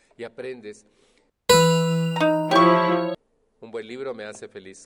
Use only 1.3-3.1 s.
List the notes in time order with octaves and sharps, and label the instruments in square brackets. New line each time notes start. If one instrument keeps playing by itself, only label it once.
[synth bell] E3 F7 [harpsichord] B4
[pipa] D#4 A#5
[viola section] F3 E4 [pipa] G4 C#6 [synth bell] C#5